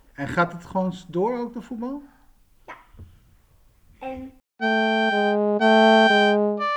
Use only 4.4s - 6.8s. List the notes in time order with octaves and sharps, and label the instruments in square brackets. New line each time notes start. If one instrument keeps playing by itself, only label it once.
[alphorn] A3 [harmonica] G5
[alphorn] G#3
[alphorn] A3 [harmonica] G5
[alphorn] G#3
[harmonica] D5